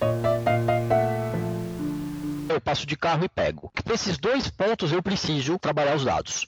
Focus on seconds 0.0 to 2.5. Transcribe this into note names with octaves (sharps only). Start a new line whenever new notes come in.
A#2 C#5 D#5
D5 E5
A#2 D#5 F5
D#5 F5
A3 E5 F#5
F3
D3
D3